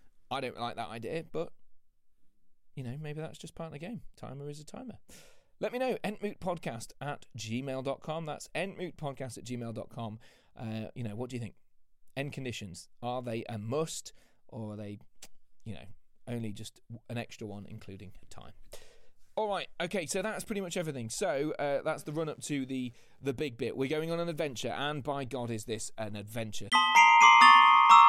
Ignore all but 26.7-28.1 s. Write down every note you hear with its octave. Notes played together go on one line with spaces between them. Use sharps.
A5 C6 D#6 B6 G7
A#5 C7 D7 F7
C6 D6 C7 D#7
C#6 D#6 A6 F7 G7
A#5 C#6 D6 E6 E7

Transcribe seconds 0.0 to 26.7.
I don't like that idea, but you know, maybe that's just part of the game. Timer is a timer. Let me know. Entmootpodcast at gmail.com. That's entmootpodcast at gmail.com. Uh, you know, what do you think? End conditions. Are they a must or are they, you know, only just an extra one, including time? All right, okay, so that's pretty much everything. So uh, that's the run up to the the big bit. We're going on an adventure, and by God, is this an adventure?